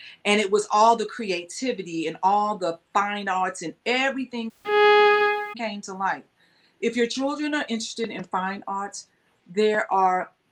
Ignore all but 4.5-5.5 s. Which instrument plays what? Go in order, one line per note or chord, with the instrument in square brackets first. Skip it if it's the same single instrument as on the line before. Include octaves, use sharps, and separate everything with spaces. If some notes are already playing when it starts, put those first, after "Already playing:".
[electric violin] G#4